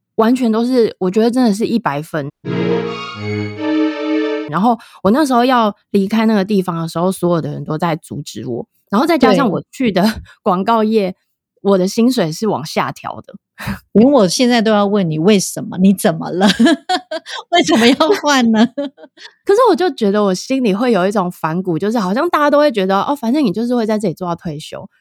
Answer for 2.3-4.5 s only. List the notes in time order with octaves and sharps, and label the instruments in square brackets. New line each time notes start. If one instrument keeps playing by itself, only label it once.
[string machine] A#2 C#3 F3 E4 G#4 A#4
C#6 D#6 F6
G#2 G#4 C#7
D#4 A4 D5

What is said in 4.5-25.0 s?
然后我那时候要离开那个地方的时候，所有的人都在阻止我。然后再加上我去的广告业，我的薪水是往下调的。连我现在都要问你为什么？你怎么了？为什么要换呢？可是我就觉得我心里会有一种反骨，就是好像大家都会觉得哦，反正你就是会在这里做到退休。